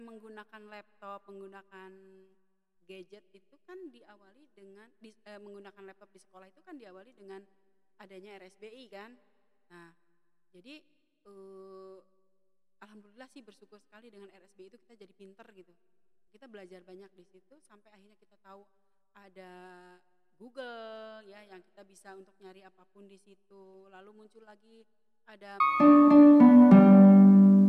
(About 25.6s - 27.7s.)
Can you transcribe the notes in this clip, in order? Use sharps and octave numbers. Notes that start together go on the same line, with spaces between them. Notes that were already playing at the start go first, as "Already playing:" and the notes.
Already playing: C#6 D#6
D4
D4
B3
G3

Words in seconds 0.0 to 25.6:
menggunakan laptop menggunakan gadget itu kan diawali dengan di- eh, menggunakan laptop di sekolah itu kan diawali dengan adanya RSBI kan nah jadi eh, alhamdulillah sih bersyukur sekali dengan RSBI itu kita jadi pinter gitu kita belajar banyak di situ sampai akhirnya kita tahu ada Google ya yang kita bisa untuk nyari apa pun di situ lalu muncul lagi ada